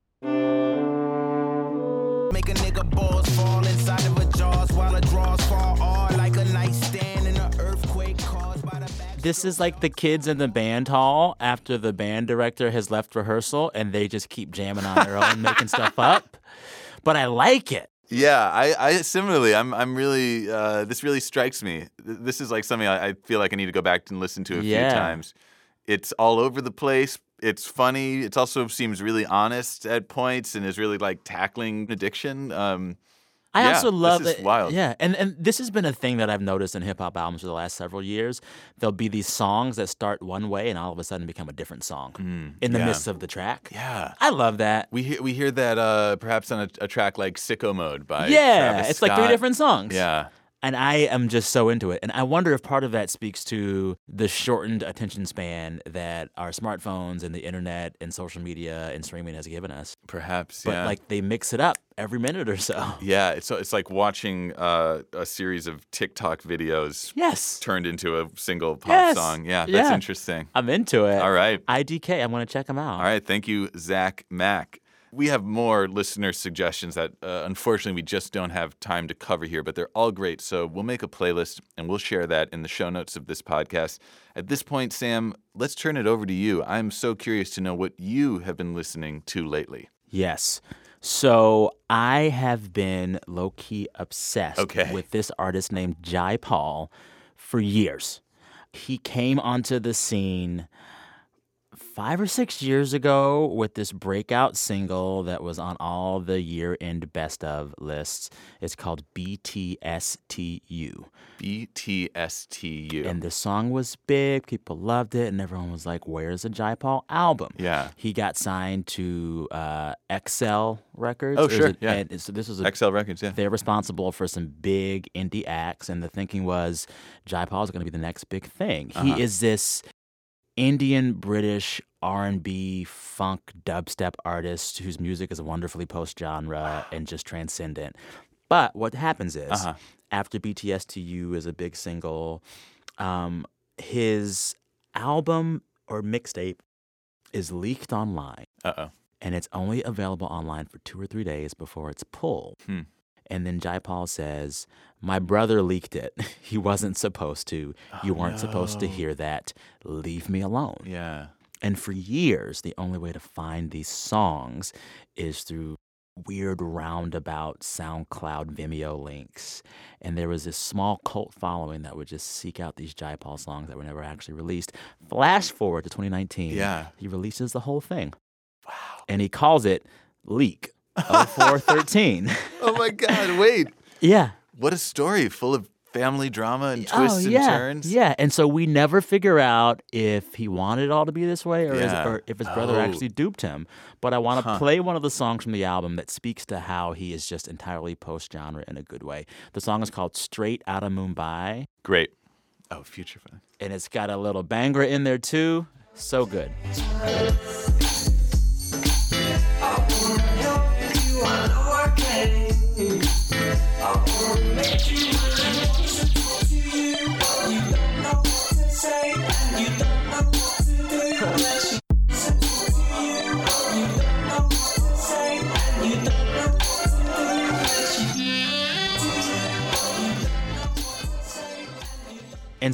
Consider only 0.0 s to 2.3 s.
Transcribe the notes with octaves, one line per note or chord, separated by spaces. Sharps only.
C3 D4
D3 C4
D3 B3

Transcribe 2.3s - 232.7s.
make a nigga balls fall inside of a jaws while the draws fall all like a nightstand in an earthquake caused by the back. This is like the kids in the band hall after the band director has left rehearsal and they just keep jamming on their own, making stuff up. But I like it. Yeah, I, I similarly, I'm, I'm really, uh, this really strikes me. This is like something I, I feel like I need to go back and listen to a Yeah. few times. It's all over the place. It's funny. It also seems really honest at points and is really like tackling addiction. Um, I yeah, also love this is it. wild. Yeah, and and this has been a thing that I've noticed in hip hop albums for the last several years. There'll be these songs that start one way and all of a sudden become a different song in the Mm, yeah. midst of the track. Yeah. I love that. We hear, we hear that uh, perhaps on a, a track like Sicko Mode by yeah, Travis it's like three different songs. Yeah. And I am just so into it. And I wonder if part of that speaks to the shortened attention span that our smartphones and the internet and social media and streaming has given us. Perhaps, But yeah. like they mix it up every minute or so. Yeah, it's it's like watching uh, a series of TikTok videos. Yes. Turned into a single pop Yes. song. Yeah, that's Yeah. interesting. I'm into it. All right. IDK, I'm going to check them out. All right, thank you, Zach Mack. We have more listener suggestions that uh, unfortunately we just don't have time to cover here, but they're all great. So we'll make a playlist and we'll share that in the show notes of this podcast. At this point, Sam, let's turn it over to you. I'm so curious to know what you have been listening to lately. Yes. So I have been low key obsessed Okay. with this artist named Jai Paul for years. He came onto the scene five or six years ago with this breakout single that was on all the year end best of lists. It's called BTSTU. BTSTU. And the song was big. People loved it. And everyone was like, where's the Jai Paul album? Yeah. He got signed to uh, XL Records. Oh, sure, it- yeah. and so this was a, XL Records, yeah. They're responsible for some big indie acts. And the thinking was Jai Paul is going to be the next big thing. Uh-huh. He is this Indian British R&B funk dubstep artist whose music is wonderfully post genre and just transcendent. But what happens is Uh-huh. after BTSTU is a big single, um, his album or mixtape is leaked online. Uh-oh. And it's only available online for two or three days before it's pulled. Hmm. And then Jai Paul says, My brother leaked it. he wasn't supposed to. Oh, you weren't supposed to Oh, hear that. Leave me alone. Yeah. And for years, the only way to find these songs is through weird roundabout SoundCloud Vimeo links. And there was this small cult following that would just seek out these Jai Paul songs that were never actually released. Flash forward to 2019. Yeah. He releases the whole thing. Wow. And he calls it Leak 0413. Oh my God, wait. yeah. What a story full of family drama and Oh, twists yeah. and turns. Yeah, and so we never figure out if he wanted it all to be this way or, Yeah. or if his brother Oh. actually duped him. But I want to Huh. play one of the songs from the album that speaks to how he is just entirely post genre in a good way. The song is called Straight Outta Mumbai, Great. Oh, future fun. and it's got a little banger in there too. So good. And